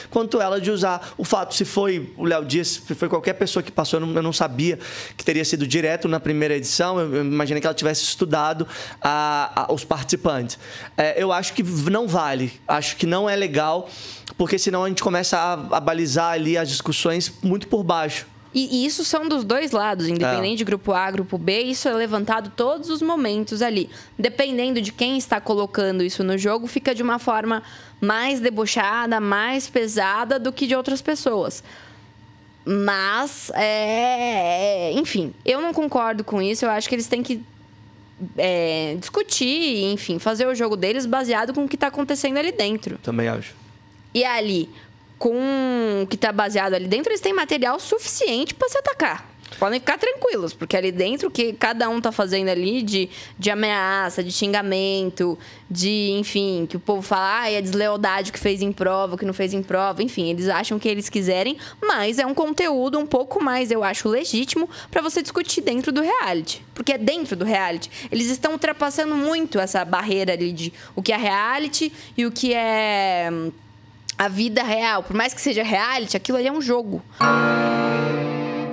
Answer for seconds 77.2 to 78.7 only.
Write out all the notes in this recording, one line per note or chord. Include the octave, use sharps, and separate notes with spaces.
A#2 D3 A#3 B3 D4 G#5 C#6 F6